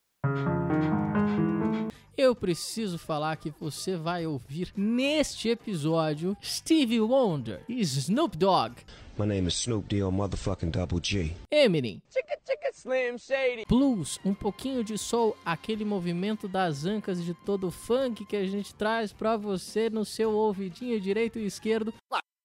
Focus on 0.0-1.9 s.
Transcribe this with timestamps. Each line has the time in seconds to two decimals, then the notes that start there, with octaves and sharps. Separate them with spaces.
0.24 C#3
0.46 F2
0.70 D#3
0.92 G#2
1.15 G#3
1.38 E3
1.61 A3